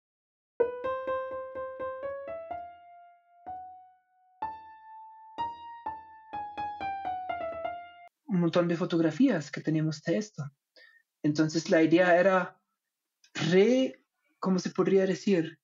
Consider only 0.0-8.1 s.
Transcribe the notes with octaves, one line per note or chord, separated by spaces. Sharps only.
B4
C5
C5
C5
C5
C5
C#5
E5
F5
F#5
A5
A#5
A5
G#5
G#5
G5
F#5
F5
E5
E5
F5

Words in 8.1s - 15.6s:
un montón de fotografías que teníamos de esto. Entonces la idea era re, ¿cómo se podría decir?